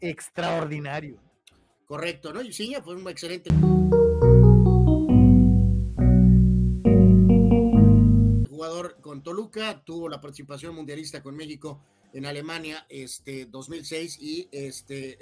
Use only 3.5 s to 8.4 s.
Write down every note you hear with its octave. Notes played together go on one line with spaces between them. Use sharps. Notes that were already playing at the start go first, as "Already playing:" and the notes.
Already playing: D#2 D#3 F#3
F#4
A#4
B1 B2 F#3 A#4
G#4
F#4
D#4
A#1 G#2 F#3 B3
B1 B2 F#3
G#1 G#2 F#3 A#3
A#3
A#3
G#1 G#2 D#3 A#3